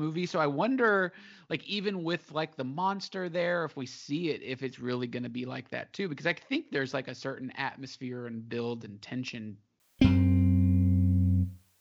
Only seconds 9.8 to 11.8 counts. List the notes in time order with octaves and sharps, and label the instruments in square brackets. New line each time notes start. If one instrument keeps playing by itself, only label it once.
[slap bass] F#2 C4